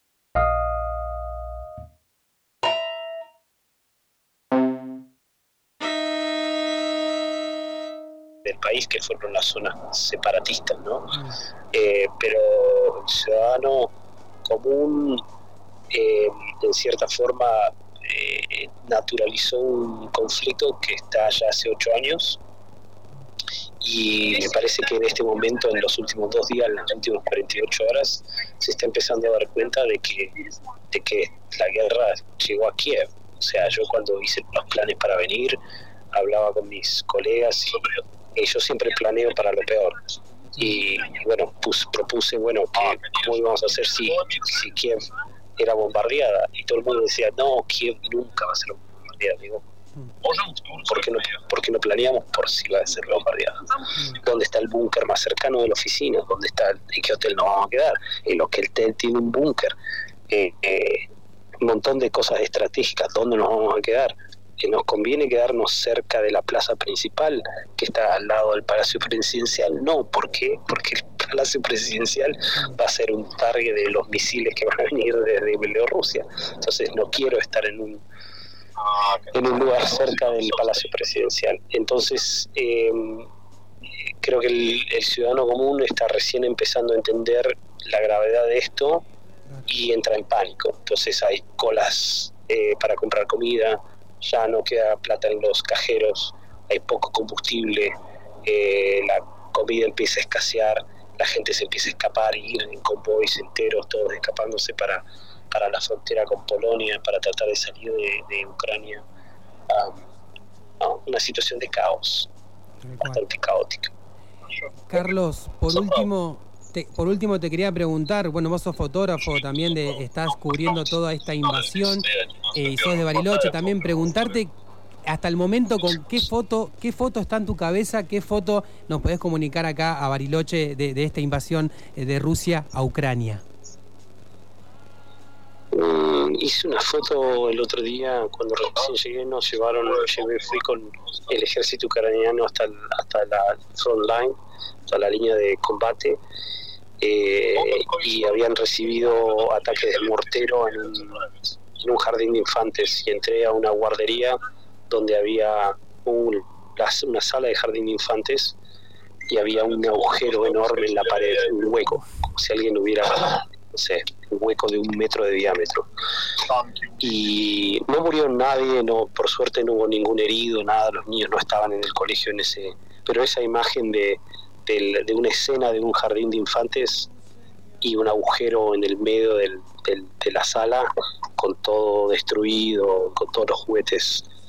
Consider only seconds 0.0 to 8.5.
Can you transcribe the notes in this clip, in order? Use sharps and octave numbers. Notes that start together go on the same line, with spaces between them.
A#1 D#5 F5 D#6
E5 A#5
C3
D#4 E5